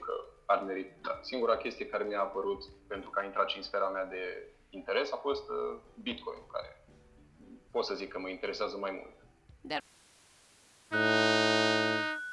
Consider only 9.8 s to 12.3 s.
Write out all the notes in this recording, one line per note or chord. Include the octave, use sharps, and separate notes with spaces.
A2 D#4 F#6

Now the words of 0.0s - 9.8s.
că ar merita. Singura chestie care mi-a apărut pentru că a intrat și în sfera mea de interes a fost uh, Bitcoin, care pot să zic că mă interesează mai mult. Dar